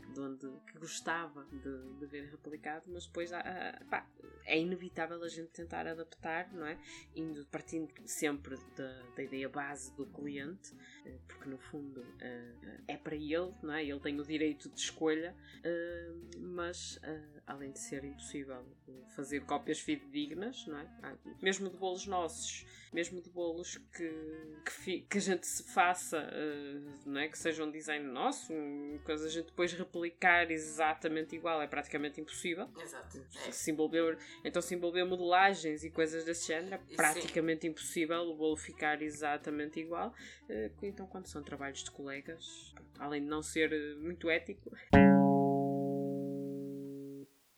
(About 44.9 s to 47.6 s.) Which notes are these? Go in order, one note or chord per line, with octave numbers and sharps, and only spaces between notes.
C#3 G3 D#4